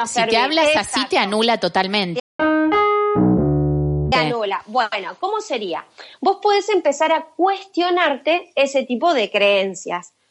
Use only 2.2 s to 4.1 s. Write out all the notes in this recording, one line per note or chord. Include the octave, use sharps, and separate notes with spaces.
D#4
G#4
B1
D2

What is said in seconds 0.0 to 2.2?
si te hablas así, te anula totalmente.